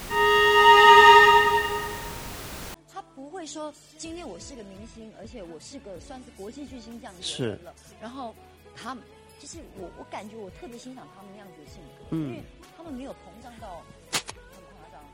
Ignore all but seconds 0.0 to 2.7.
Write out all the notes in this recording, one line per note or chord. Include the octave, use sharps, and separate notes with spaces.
G#4 A#5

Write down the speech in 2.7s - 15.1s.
他不会说今天我是个明星，而且我是个算是国际巨星这样子的人了。然后他们就是我，我感觉我特别欣赏他们那样子的性格，因为他们没有膨胀到很夸张。